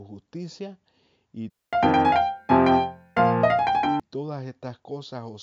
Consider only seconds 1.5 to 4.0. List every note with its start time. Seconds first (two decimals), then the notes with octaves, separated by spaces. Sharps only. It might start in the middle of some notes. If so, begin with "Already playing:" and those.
1.73 F5
1.83 F2 D#3 G5
1.94 G5
2.05 G#5
2.12 F5
2.16 G5
2.49 F2 C3 F3 G#5
2.66 G5
3.17 A#2 F3 F5
3.43 D#5
3.50 F5
3.59 G#5
3.67 G5
3.75 G#5
3.83 D3 G5